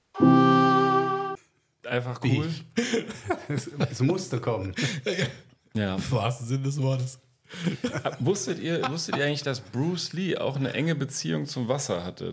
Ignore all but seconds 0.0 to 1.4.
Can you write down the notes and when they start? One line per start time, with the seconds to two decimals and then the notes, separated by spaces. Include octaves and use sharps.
0.20 C3 E3 C4 G4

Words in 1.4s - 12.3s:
einfach cool. Es, es musste kommen. Ja. Im wahrsten Sinne des Wortes. Wusstet ihr, wusstet ihr eigentlich, dass Bruce Lee auch eine enge Beziehung zum Wasser hatte?